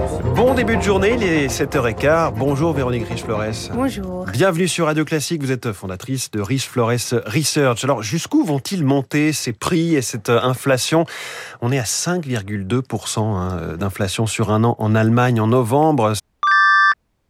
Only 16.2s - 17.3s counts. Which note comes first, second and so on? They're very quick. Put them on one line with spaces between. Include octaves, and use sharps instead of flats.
D6 G6 A6